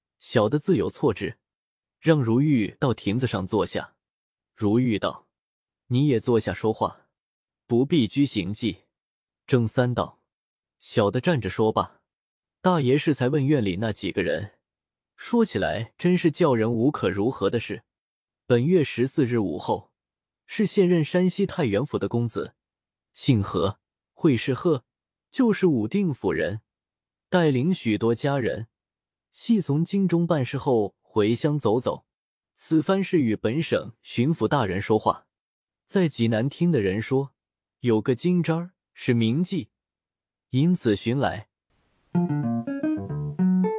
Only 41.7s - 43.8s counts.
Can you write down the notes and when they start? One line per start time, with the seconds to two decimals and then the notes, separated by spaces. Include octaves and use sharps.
42.15 F3
42.29 D3
42.43 A#2
42.67 C#4
42.83 D#4
42.97 G2
43.09 D2
43.39 F#3
43.64 A4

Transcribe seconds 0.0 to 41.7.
小的自有错之，让如玉到亭子上坐下。”如玉道：“你也坐下说话，不必拘行迹。”郑三道：“小的站着说罢。”大爷是才问院里那几个人，说起来真是叫人无可如何的事。本月十四日午后，是现任山西太原府的公子，姓何，会是贺，就是武定府人，带领许多家人，系从京中办事后回乡走走。此番是与本省巡抚大人说话，在济南听的人说，有个金吒是名妓，因此寻来。